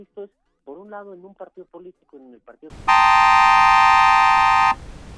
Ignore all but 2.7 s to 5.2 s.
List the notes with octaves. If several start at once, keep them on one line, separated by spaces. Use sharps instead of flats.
G5 A5 A#5 C6 D#6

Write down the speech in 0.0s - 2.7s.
visto es por un lado en un partido político en el Partido